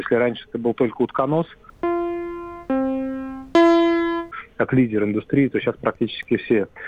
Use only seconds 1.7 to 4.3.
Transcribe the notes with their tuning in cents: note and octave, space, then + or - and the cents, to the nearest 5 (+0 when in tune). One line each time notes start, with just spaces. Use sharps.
F4 -25
C4 +20
E4 +35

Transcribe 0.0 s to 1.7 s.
Если раньше это был только утконос,